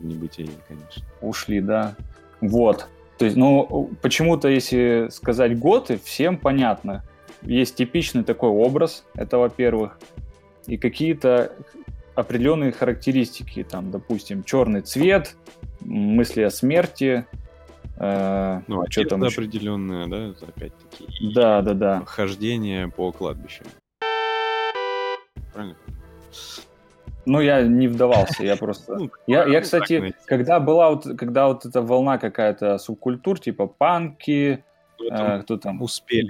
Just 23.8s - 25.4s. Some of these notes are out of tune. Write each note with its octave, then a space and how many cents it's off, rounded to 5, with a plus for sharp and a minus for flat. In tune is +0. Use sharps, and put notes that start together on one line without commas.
A4 +20 G5 -20
G4 +0 B4 +0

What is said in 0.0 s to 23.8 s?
небытие, конечно. Ушли, да. Вот. То есть, ну, почему-то, если сказать готы, всем понятно. Есть типичный такой образ, это во-первых. И какие-то определенные характеристики, там, допустим, черный цвет, мысли о смерти, э, ну, а что там определенное, да, опять-таки. Да, да, да. Хождение по кладбищу,